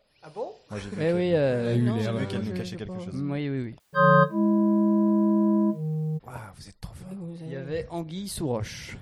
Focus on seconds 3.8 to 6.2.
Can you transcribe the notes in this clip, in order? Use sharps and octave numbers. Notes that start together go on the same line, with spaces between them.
D3 F3 C#5 C6 D#6 G6
G#3 E4
D#3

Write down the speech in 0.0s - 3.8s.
Ah bon Moi, j'ai vu Eh qu'elle- oui, euh, j'ai vu qu'elle nous cachait quelque pas- chose. Oui, oui, oui.